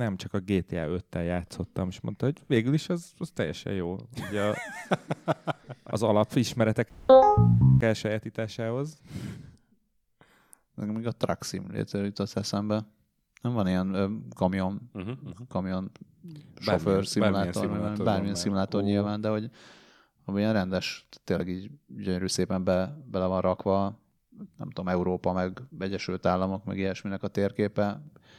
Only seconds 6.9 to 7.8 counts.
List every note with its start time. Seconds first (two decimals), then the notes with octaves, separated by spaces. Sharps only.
7.09 C4
7.22 G#4
7.37 A#1
7.61 C2